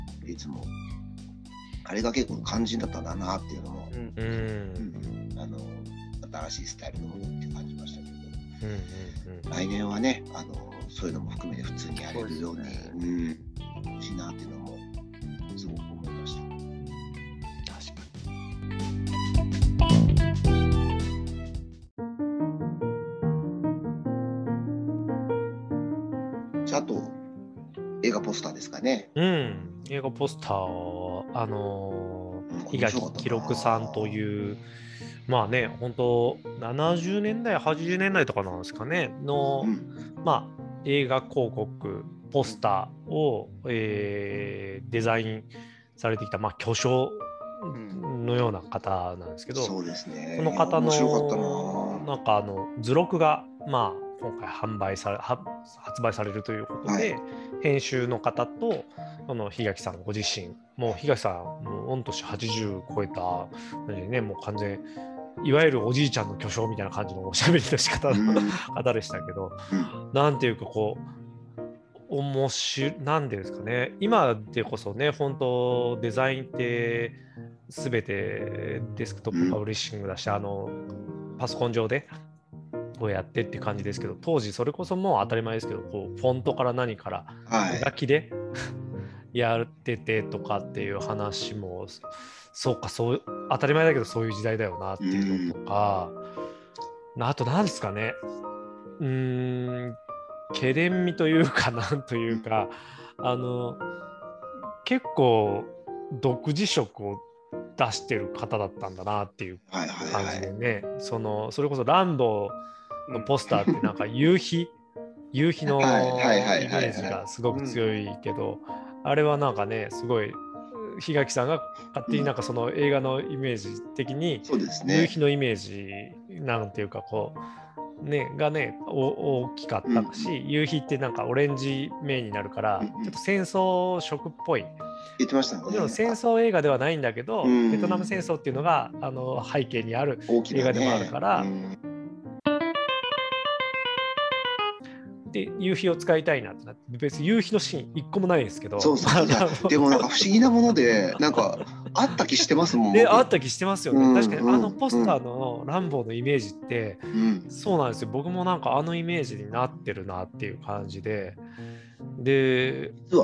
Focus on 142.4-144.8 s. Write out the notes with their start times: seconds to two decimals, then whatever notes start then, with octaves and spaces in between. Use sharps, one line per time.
142.47 D4
142.61 E4
142.75 D5
142.89 C5
143.03 B4
143.12 D5
143.18 C5
143.32 C5
143.45 D5
143.60 C5
143.74 C5
143.85 B4
143.98 C5
144.17 D5
144.32 C5
144.45 B4
144.59 G#4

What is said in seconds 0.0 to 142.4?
いつもあれが結構肝心だったんだなっていうのも。うんうんあの新しいスタイルのもの来年はねあのそういうのも含めて普通にやれるようにねうん欲しいなっていうのもすごく思いました。確かじゃああと映画ポスターですかね。に。うん。映画ポスターを、あの伊垣記録さんという、まあね、本当70年代、80年代とかなんですかね、の、うんまあ、映画広告、ポスターを、えーデザイン されてきた、まあ、巨匠のような方なんですけど、そうですね。その方のな。なんかあの図録が、まあ、今回販売されは発売されるということで、編集の方と その檜垣さんご自身もう檜垣さんもう御年80超えたねもう完全 いわゆるおじいちゃんの巨匠みたいな感じのおしゃべりの仕方のうん。方でしたけど、うん。なんていうかこう面白いなんでですかね。今でこそね本当デザインって全てデスクトップパブリッシングだし、あのパソコン上でこうやってって感じですけど当時それこそもう当たり前ですけどこうフォントから何からはい。手書きでやっててとかっていう話もそうかそう当たり前だけどそういう時代だよなっていうのとか、あと何ですかね。うーんけれんみというかなんというかあの結構独自色を出してる方だったんだなっていうはいはい感はい。じでね、そのそれこそランボーのポスターってなんか夕日夕日のイメはいはいはいはいはい。ージがすごく強いけどあれはなんかねすごい檜垣さんが勝手になんかその映画のイメージ的にそうです夕ね日のイメージなんていうかこうねがねお大きかったし、夕日ってなんかオレンジメインになるから、うんうん。ちょっと戦争色っぽい。言ってましたねもちろん戦争映画ではないんだけど、うん。ベトナム戦争っていうのがあの背景にある映画でもあるからうん